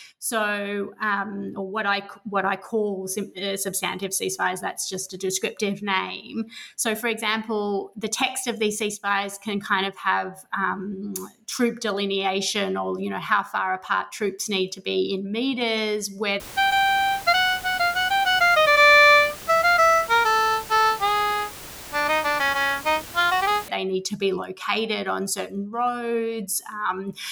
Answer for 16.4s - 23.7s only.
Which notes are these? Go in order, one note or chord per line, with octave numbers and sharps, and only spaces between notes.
G5
G5
F5
F#5
F#5
F5
F#5
G5
F#5
F5
D#5
D5
D5
E5
F5
E5
A#4
A4
A4
G#4
D4
D#4
D4
C#4
C#4
D#4
F4
F#4
G4
G#4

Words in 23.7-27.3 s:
they need to be located on certain roads, um,